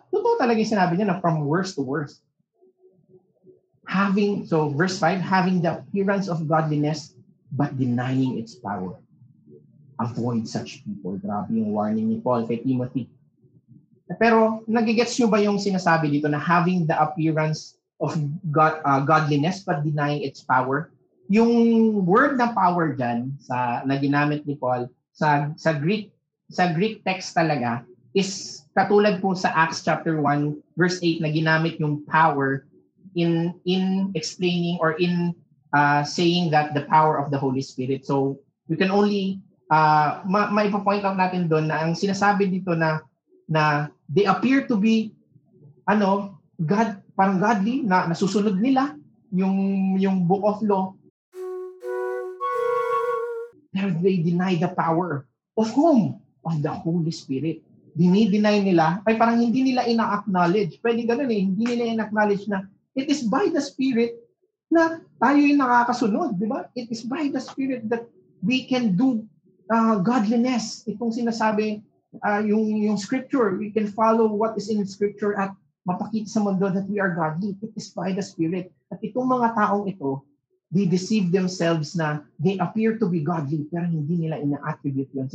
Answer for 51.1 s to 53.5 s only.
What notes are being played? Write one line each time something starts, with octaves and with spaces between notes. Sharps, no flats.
F#4
F#4 B4
B4 C#6
A#4